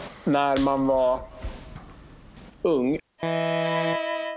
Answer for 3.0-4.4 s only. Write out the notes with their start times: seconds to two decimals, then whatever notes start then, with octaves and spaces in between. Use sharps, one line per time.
3.23 E3 E4 D#5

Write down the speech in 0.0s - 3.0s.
när man var ung.